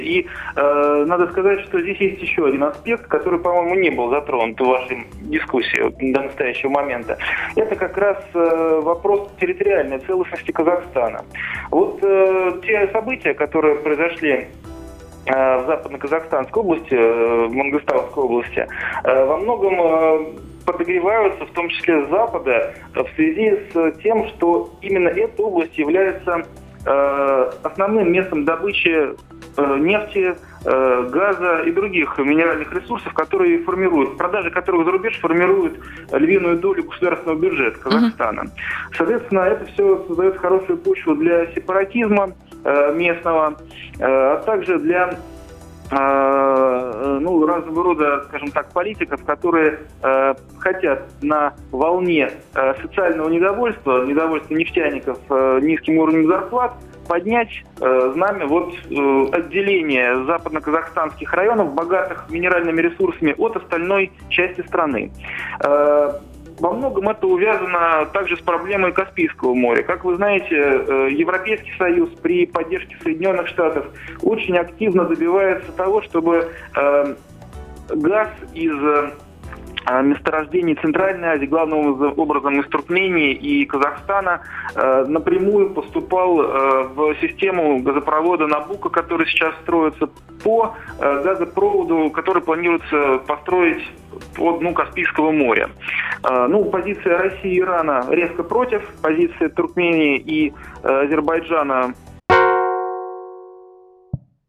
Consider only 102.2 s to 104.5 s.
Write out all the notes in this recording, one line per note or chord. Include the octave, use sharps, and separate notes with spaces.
F#4 A#4 C5 F#5